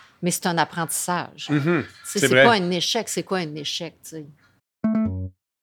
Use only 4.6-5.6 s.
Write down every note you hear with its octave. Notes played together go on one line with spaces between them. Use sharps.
A3
A3
F#2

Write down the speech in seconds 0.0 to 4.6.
mais c'est un apprentissage. Mhm. c'est pas un échec, c'est quoi un échec, tu sais?